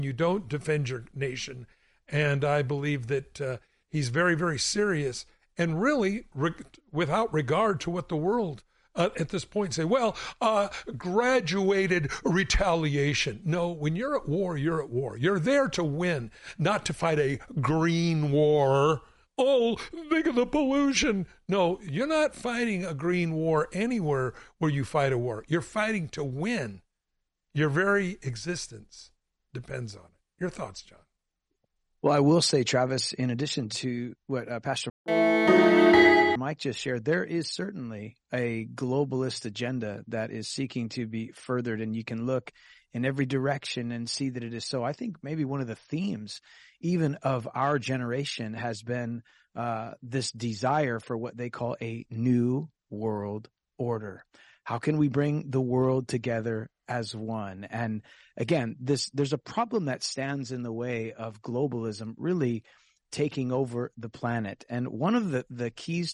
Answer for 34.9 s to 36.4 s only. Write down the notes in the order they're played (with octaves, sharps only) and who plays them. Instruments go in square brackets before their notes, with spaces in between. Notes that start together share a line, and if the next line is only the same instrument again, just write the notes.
[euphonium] E3 [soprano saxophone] A3
[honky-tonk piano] F#3 D#4 [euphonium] F4
[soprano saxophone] G#4 [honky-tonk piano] B6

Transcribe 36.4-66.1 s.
Mike just shared, there is certainly a globalist agenda that is seeking to be furthered, and you can look in every direction and see that it is so. I think maybe one of the themes, even of our generation, has been uh, this desire for what they call a new world order. How can we bring the world together as one? And again, this there's a problem that stands in the way of globalism, really taking over the planet. And one of the, the keys